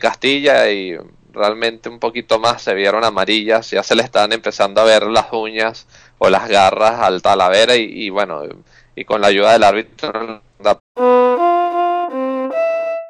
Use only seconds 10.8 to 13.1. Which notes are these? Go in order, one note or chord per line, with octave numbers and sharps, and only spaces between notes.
B3
F4
F4
C4
E5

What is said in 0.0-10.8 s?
Castilla y realmente un poquito más se vieron amarillas, ya se le estaban empezando a ver las uñas o las garras al Talavera y, bueno, y con la ayuda del árbitro en la